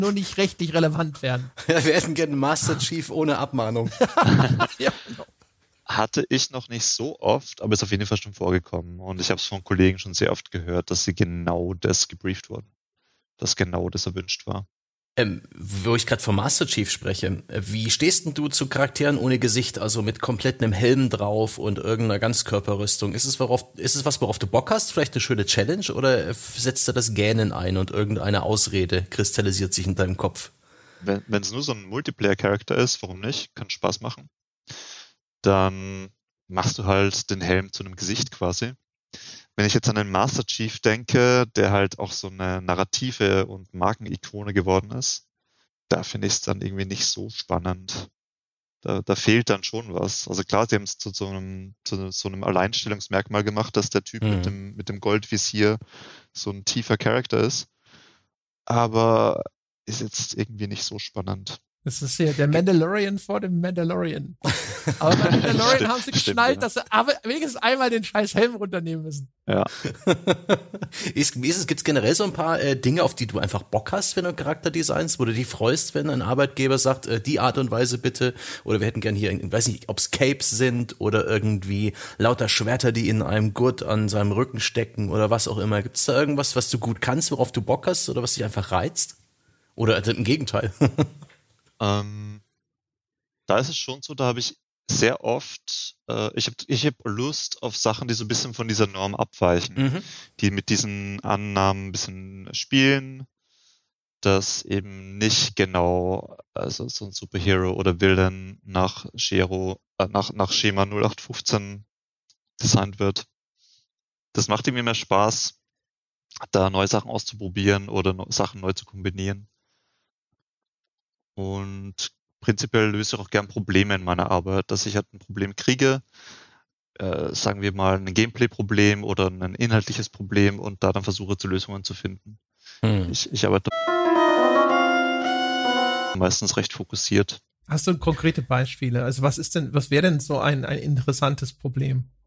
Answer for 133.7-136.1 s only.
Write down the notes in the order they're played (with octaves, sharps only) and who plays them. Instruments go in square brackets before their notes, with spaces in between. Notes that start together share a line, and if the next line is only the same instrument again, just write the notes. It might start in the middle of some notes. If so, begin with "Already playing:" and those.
Already playing: [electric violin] E5
[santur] F4
E4
[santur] D#4 [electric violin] D#5
[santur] D4
B3
C4
C#4
[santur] C4 [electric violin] F5
[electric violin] F#5
[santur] B3
C4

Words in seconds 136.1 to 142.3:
meistens recht fokussiert. Hast du konkrete Beispiele? Also was ist denn, was wäre denn so ein, ein interessantes Problem?